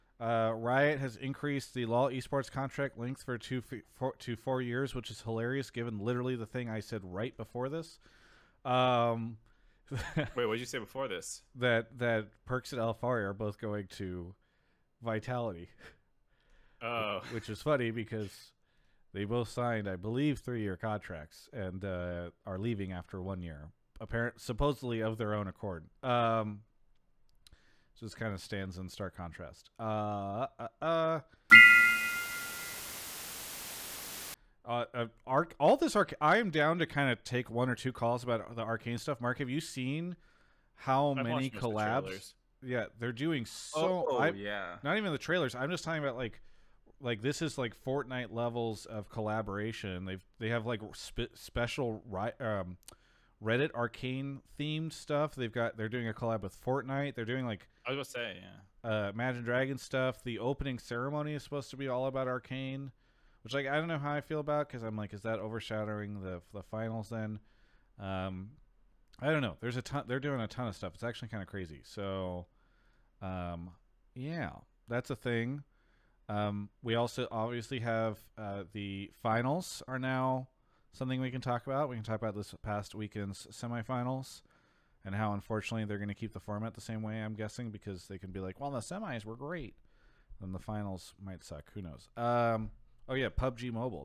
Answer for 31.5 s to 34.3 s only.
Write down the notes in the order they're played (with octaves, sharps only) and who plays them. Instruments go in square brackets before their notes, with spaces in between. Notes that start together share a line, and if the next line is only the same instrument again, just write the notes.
[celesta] F6 B6 C7 D#7 F7